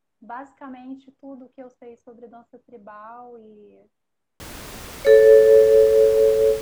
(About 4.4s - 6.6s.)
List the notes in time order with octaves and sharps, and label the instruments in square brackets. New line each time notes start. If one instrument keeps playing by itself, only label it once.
[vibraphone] A4 C#5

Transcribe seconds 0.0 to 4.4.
basicamente tudo que eu sei sobre dança tribal e